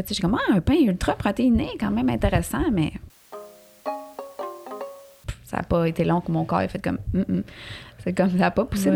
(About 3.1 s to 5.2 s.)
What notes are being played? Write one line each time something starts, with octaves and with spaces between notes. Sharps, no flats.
F3 G#3
C#4 D#5 G#5
C#5
F4 G4 D5
G#3 C4
C#5